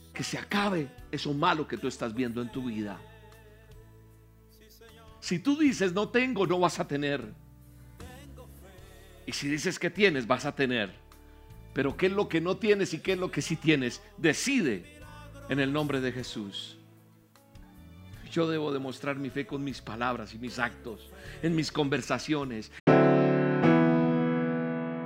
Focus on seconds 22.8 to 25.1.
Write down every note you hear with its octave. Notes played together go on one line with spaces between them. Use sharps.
D3 F#3 C4 E4
E3 B3 E4